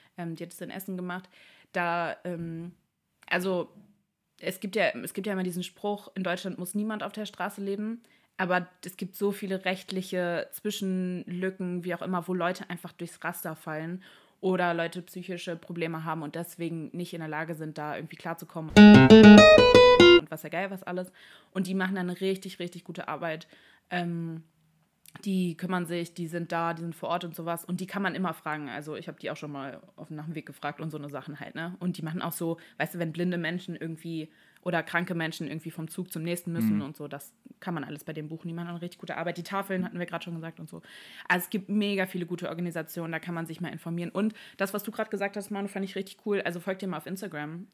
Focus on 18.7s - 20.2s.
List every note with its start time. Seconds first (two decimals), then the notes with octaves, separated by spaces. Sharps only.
18.77 G#3
18.94 C3
19.10 A3
19.23 G#3
19.38 D#5
19.58 B4
19.74 B4
20.00 F4